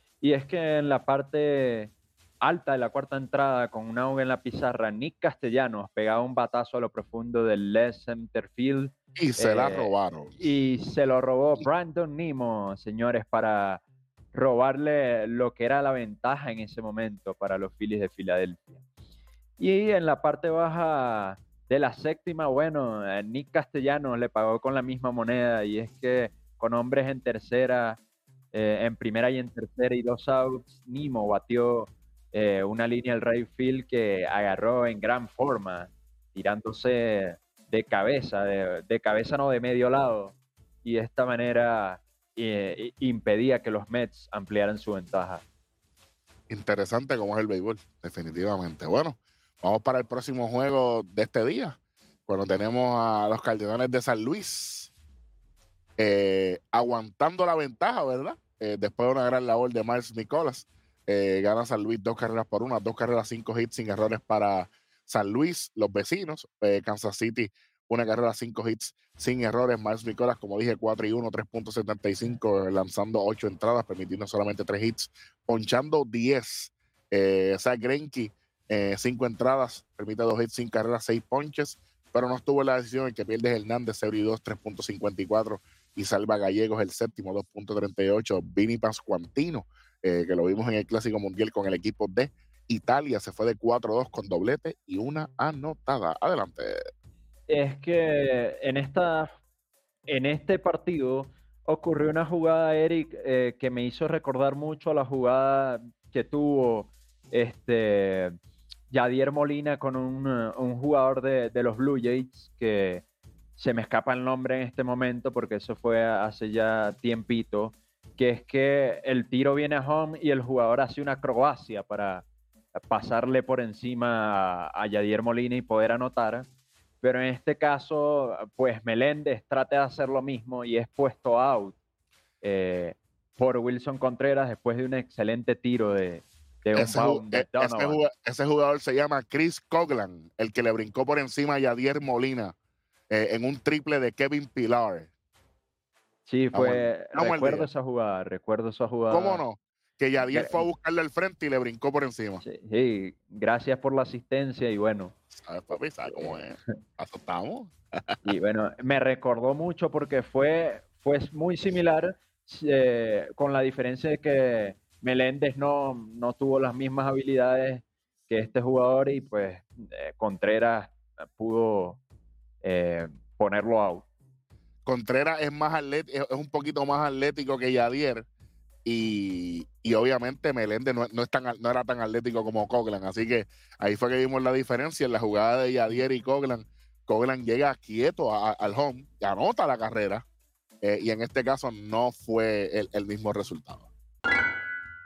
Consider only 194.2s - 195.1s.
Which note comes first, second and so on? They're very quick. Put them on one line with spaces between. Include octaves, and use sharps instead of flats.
F6 G#6 B6 C#7 F#6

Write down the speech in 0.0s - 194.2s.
Y es que en la parte alta de la cuarta entrada, con un auge en la pizarra, Nick Castellanos pegaba un batazo a lo profundo del left center field. Y se la eh, robaron. Y se lo robó Brandon Nemo, señores, para robarle lo que era la ventaja en ese momento para los Phillies de Filadelfia. Y en la parte baja de la séptima, bueno, eh, Nick Castellanos le pagó con la misma moneda y es que con hombres en tercera, eh, en primera y en tercera y dos outs, Nimo batió eh, una línea del right field que agarró en gran forma, tirándose de cabeza, de, cabeza no de medio lado, y de esta manera impedía que los Mets ampliaran su ventaja. Interesante como es el béisbol, definitivamente. Bueno, Vamos para el próximo juego de este día, cuando tenemos a los Cardenales de San Luis eh, aguantando la ventaja, ¿verdad? Eh, después de una gran labor de Miles Nicolas, eh, gana San Luis dos carreras por una, dos carreras, cinco hits sin errores para San Luis, los vecinos. Kansas City, una carrera, cinco hits sin errores. Miles Nicolas, como dije, 4 y 1, 3.75, lanzando ocho entradas, permitiendo solamente tres hits, ponchando 10. o sea, Greinke eh, cinco entradas, permite dos hits, sin carreras, seis ponches, pero no estuvo en la decisión el que pierde Hernández, 0 y 2, 3.54 y salva Gallegos el séptimo, 2.38. Vini Pascuantino, eh, que lo vimos en el Clásico Mundial con el equipo de Italia, se fue de 4-2 con doblete y una anotada. Adelante. Es que en, esta, en este partido ocurrió una jugada, Eric, eh, que me hizo recordar mucho a la jugada que tuvo este Yadier Molina con un, eh, jugador de, los Blue Jays que se me escapa el nombre en este momento porque eso fue hace ya tiempito, que es que el tiro viene a home y el jugador hace una acrobacia para pasarle por encima a, Yadier Molina y poder anotar. Pero en este caso, pues Meléndez trata de hacer lo mismo y es puesto out eh, por Wilson Contreras después de un excelente tiro de, e, ese, jugador, se llama Chris Coglan, el que le brincó por encima a Yadier Molina eh, en un triple de Kevin Pilar. Sí, fue. recuerdo esa jugada, recuerdo esa jugada. ¿Cómo no? Que Yadier fue a buscarle al frente y le brincó por encima. Sí, gracias por la asistencia y bueno. ¿Sabes, papi? ¿Sabes cómo es? Asustamos. y bueno, me recordó mucho porque fue, fue muy similar, eh, con la diferencia de que Meléndez no, no tuvo las mismas habilidades que este jugador y pues eh, Contreras pudo eh, ponerlo out. Contreras es más es un poquito más atlético que Yadier y, obviamente Meléndez no, es tan, no era tan atlético como Coglan, así que ahí fue que vimos la diferencia en la jugada de Yadier y Coglan. Coglan llega quieto al home, y anota la carrera eh, y en este caso no fue el mismo resultado